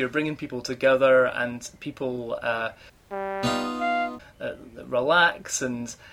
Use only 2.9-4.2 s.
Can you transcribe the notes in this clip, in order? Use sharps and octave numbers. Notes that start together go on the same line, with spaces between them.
G3
B3 D#4 F4
F5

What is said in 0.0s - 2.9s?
You're bringing people together, and people uh,